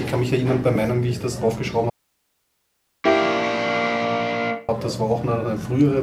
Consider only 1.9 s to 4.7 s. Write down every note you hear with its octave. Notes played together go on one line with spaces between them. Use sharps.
A#3 D4 E4 G4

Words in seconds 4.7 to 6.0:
habe, das war auch eine, eine frühere